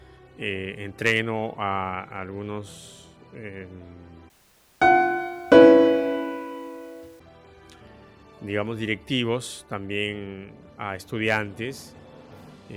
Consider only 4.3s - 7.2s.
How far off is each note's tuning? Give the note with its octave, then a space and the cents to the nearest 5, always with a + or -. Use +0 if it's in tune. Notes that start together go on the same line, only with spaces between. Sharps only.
F4 +0 F#5 +20
C#4 +0 E4 +0 B4 +0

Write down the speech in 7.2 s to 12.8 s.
digamos, directivos, también a estudiantes,